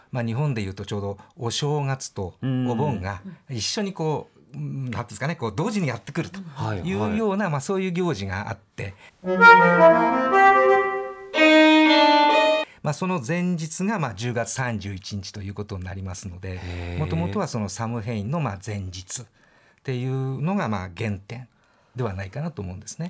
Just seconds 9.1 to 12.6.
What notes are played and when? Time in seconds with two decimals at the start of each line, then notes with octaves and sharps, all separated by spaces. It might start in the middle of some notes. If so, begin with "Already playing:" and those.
9.25 F#3
9.40 A#4
9.57 F3
9.78 E4
9.91 A#3
10.10 C4
10.32 G4
10.54 C4
10.67 G4
11.34 D#4
11.87 D4
12.31 D#5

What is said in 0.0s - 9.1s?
まあ、日本でいうとちょうどお正月とお盆が一緒にこう、なんですかね、こう同時にやってくるというような、まあ、そういう行事があって、